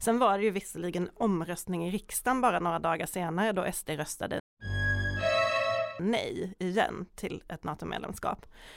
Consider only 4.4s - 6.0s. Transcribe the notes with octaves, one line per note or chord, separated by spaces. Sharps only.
G1 G2 G#6
C#5 D#5 E5 E6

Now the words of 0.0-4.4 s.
Sen var det ju visserligen omröstning i riksdagen bara några dagar senare då SD röstade